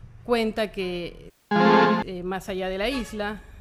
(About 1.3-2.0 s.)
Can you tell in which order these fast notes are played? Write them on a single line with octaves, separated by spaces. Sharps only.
G#3 F3 C4 A3